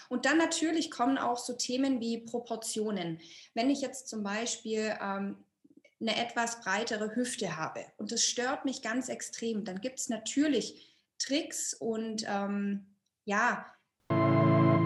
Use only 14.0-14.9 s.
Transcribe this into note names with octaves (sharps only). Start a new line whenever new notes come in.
A2 C#3 E3 E4 C6